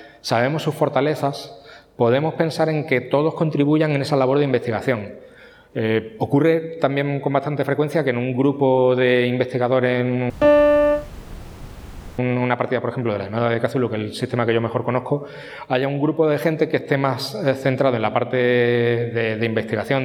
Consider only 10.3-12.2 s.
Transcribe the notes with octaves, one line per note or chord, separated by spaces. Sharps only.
D4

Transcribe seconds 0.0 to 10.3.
sabemos sus fortalezas, podemos pensar en que todos contribuyan en esa labor de investigación. Eh, ocurre también con bastante frecuencia que en un grupo de investigadores en